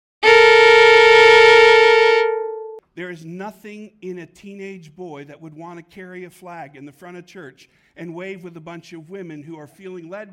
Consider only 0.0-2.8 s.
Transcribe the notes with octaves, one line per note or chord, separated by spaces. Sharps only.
A4 A#4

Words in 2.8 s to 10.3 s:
there is nothing in a teenage boy that would want to carry a flag in the front of church and wave with a bunch of women who are feeling led